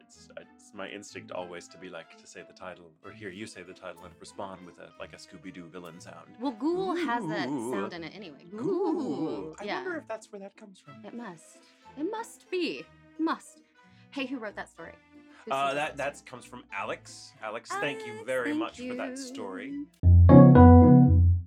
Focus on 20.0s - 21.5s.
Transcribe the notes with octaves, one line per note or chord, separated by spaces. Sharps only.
F2
C#3 F3 B3 C#4 D#4 C#5
F2 B3 B4
C#3 F3 B3 D#4
F2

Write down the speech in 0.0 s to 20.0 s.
It's it's my instinct always to be like to say the title or hear you say the title and respond with a like a Scooby Doo villain sound. Well, Ghoul has that sound in it anyway. Ooh. Ghoul. I yeah. wonder if that's where that comes from. It must. It must be. Must. Hey, who wrote that story? Uh, that that comes from Alex. Alex, thank you very thank much for that story.